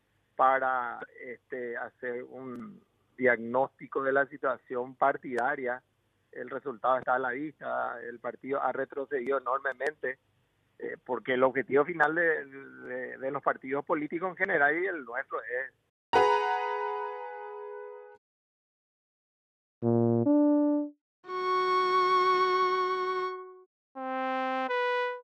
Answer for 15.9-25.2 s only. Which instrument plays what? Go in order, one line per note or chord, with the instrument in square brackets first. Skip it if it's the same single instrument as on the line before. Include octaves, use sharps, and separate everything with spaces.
[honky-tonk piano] G#4 B4 F#5 A#5
[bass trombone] A#2
D4
[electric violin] F#4 C#6
[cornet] C4
B4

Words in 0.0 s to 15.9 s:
para este, hacer un diagnóstico de la situación partidaria. El resultado está a la vista, el partido ha retrocedido enormemente, eh, porque el objetivo final de, de, los partidos políticos en general y el nuestro es